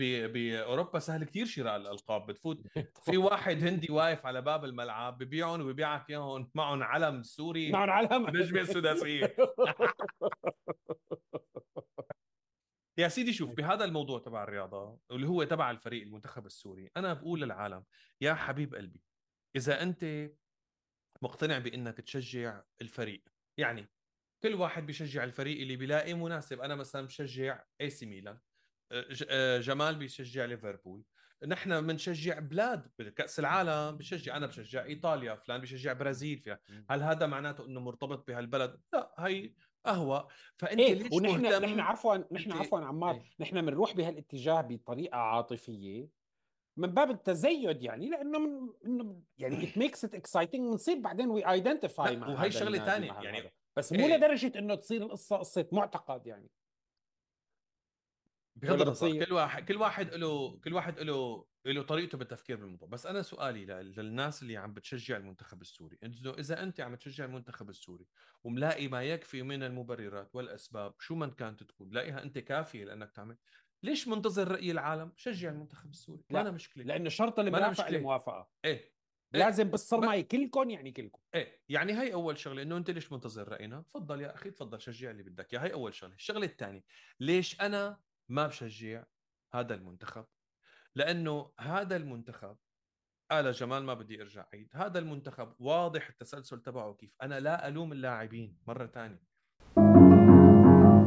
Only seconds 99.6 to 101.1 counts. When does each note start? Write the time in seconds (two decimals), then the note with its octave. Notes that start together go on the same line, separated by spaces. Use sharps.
99.77 G#1 E4
99.94 F#2 C#3 F4
100.11 G#1 F4
100.28 F#2 C#3
100.45 G#1
100.63 F#2 C#3
100.81 G#1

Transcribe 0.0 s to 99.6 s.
باوروبا سهل كثير شراء الألقاب. بتفوت. في واحد هندي واقف على باب الملعب ببيعهم وبيبيعك إياهم. معهم علم سوري. معهم علم. بالنجمه السداسية. يا سيدي شوف بهذا الموضوع تبع الرياضة واللي هو تبع الفريق المنتخب السوري أنا بقول للعالم يا حبيب قلبي إذا أنت مقتنع بإنك تشجع الفريق. يعني كل واحد بيشجع الفريق اللي بيلاقي مناسب. أنا مثلا بشجع اي سي ميلان جمال بيشجع ليفربول. نحن بنشجع بلاد بكأس العالم بشجع أنا بشجع إيطاليا فلان بشجع برازيل. فيها. هل هذا معناته إنه مرتبط بهالبلد؟ لا هي اهواء فأنت إيه ليش ونحن نحن مهتم عفوا نحن عفوا عمار إيه. نحن بنروح بهالاتجاه بطريقة عاطفية. من باب التزيد يعني لأنه من إنه يعني it makes it exciting بنصير بعدين we identify مع وهي هذا شغلة ثانية يعني هذا بس مو إيه. لدرجة إنه تصير القصة قصة معتقد يعني. بغض النظر كل واحد كل واحد له كل واحد له له طريقته بالتفكير بالموضوع. بس أنا سؤالي لل- للناس اللي عم بتشجع المنتخب السوري. انه إذا أنت عم تشجع المنتخب السوري وملاقي ما يكفي من المبررات والأسباب شو من كانت تكون لاقيها أنت كافية لأنك تعمل. ليش منتظر رأي العالم؟ شجع المنتخب السوري ما لا مشكلة. لأنه المرافقه مشكلة. الموافقه إيه. إيه. لازم بالصرماي كلكم يعني كلكم إيه. يعني هاي أول شغلة إنه أنت ليش منتظر رأينا؟ تفضل يا أخي تفضل شجع اللي بدك إياه. هاي أول شغلة. الشغلة الثانية ليش أنا ما بشجع هذا المنتخب؟ لأنه هذا المنتخب آل جمال ما بدي أرجع عيد هذا المنتخب واضح التسلسل تبعه كيف. أنا لا ألوم اللاعبين مرة ثانية